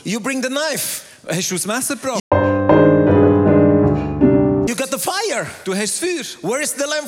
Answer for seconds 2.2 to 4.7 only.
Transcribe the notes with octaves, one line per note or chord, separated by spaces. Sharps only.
G2 C5
D#3 G#3 D4 C5
G2 B4
G#4
B4
D#3 G#3 D4 B4
D2
C3 G3 D4